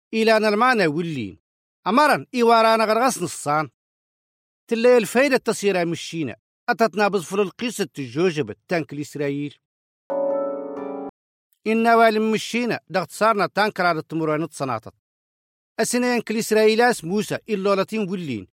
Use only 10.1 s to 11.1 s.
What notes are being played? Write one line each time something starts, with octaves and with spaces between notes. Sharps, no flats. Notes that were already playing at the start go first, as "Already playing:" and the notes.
Already playing: C#3 F#3 B3 D4 C#5 E5
A4
C#3 G3 C#4 D5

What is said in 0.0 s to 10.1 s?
إلى المعنى ولين. أمرا إيوارانا غرغس نصان. تلي الفايدة تصير مشينا أتتنا بظفر القصة تجوجبت تانك الإسرائيل